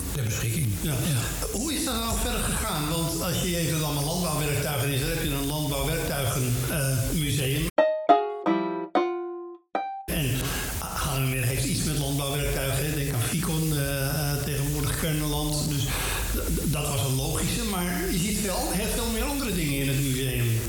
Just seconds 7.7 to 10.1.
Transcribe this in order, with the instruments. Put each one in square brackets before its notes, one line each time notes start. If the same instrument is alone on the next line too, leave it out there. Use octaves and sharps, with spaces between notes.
[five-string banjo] D#5 A5
F#4 G#4 F5
F3 G3 E4
F4 F#5
G5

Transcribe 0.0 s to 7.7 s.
ter beschikking. Ja. ja. Hoe is dat nou verder gegaan? Want als je even allemaal landbouwwerktuigen is, dan heb je een landbouwwerktuigenmuseum.